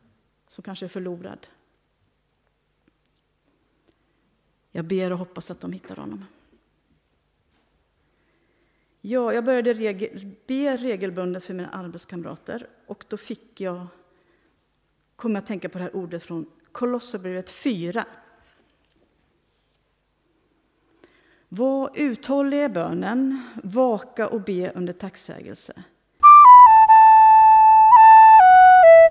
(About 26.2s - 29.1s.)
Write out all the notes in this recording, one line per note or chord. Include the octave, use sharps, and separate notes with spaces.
D6
B5
A5
A5
B5
A5
F#5
E5